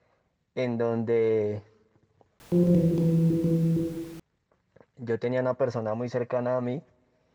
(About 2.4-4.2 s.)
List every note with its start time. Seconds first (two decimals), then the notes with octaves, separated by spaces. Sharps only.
2.52 F3
2.67 F3
2.75 E3
2.98 E3
3.44 E3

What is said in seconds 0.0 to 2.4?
en donde